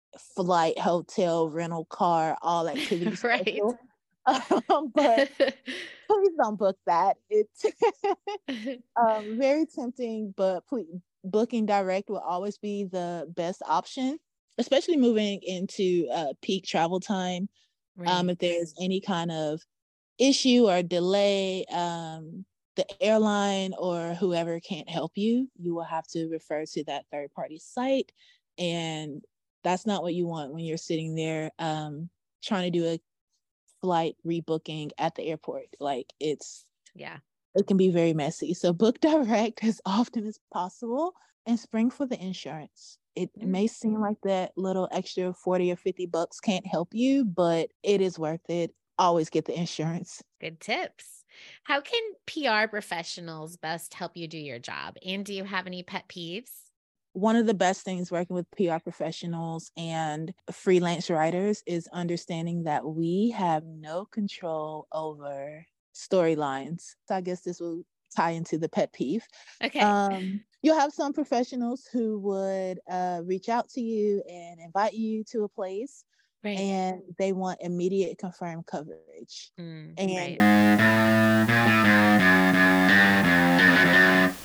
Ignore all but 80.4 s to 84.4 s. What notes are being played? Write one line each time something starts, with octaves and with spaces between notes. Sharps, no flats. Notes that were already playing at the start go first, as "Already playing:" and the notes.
Already playing: G#2
A2
A#2
A2
G#2
F#2
F#2
G2
F2
F#2
F2
F#2
F2
F#2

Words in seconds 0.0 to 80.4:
flight, hotel, rental car, all activities. right. um, but please don't book that. It's um, very tempting, but please, booking direct will always be the best option, especially moving into uh, peak travel time. Right. Um, if there's any kind of issue or delay, um, the airline or whoever can't help you, you will have to refer to that third party site. And that's not what you want when you're sitting there um, trying to do a flight rebooking at the airport. Like it's yeah, it can be very messy. So book direct as often as possible and spring for the insurance. It mm-hmm. may seem like that little extra 40 or 50 bucks can't help you, but it is worth it. Always get the insurance. Good tips. How can PR professionals best help you do your job? And do you have any pet peeves? One of the best things working with PR professionals and freelance writers is understanding that we have no control over storylines. So I guess this will tie into the pet peeve. Okay. Um, you'll have some professionals who would uh, reach out to you and invite you to a place. Right. And they want immediate confirmed coverage. Mm, and right.